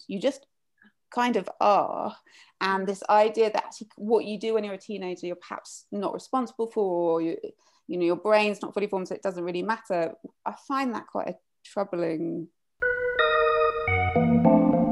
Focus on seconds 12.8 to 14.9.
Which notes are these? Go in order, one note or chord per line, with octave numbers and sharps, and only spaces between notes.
B4
A#4 D#5 D#6
F#2 F#5
E3 A#3
F3 A3 C4 D4
F3 A#3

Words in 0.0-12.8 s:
You just kind of are. And this idea that actually what you do when you're a teenager you're perhaps not responsible for or you you know your brain's not fully formed so it doesn't really matter. I find that quite a troubling